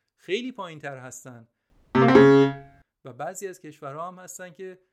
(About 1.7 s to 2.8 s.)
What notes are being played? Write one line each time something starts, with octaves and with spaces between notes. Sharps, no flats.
C3
A#3
C4
C#3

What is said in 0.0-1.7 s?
خیلی پایین تر هستن.